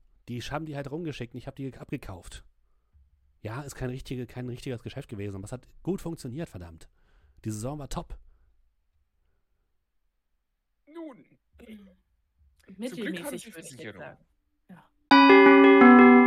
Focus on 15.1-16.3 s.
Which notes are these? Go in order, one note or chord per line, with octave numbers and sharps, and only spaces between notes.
C#4 G#5 B5
G4
C#4
G4
B3
G4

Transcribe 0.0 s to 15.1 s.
Die haben die halt rumgeschickt und ich habe die abgekauft. Ja, ist kein, richtige, kein richtiges Geschäft gewesen, aber es hat gut funktioniert, verdammt. Die Saison war top. Nun, Mittelmäßig, Sie würde ich sagen.